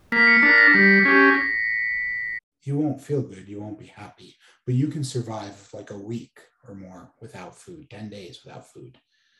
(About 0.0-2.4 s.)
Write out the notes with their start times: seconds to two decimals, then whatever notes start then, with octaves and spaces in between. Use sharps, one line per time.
0.12 A#3 B6
0.27 C#7
0.43 D4 A#4 B6
0.58 A#6
0.74 G3 B6
1.05 C#4 G4